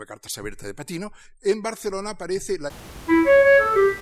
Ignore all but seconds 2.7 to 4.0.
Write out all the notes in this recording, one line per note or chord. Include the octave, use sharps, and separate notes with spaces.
E4
C#5
C#5
A4
G4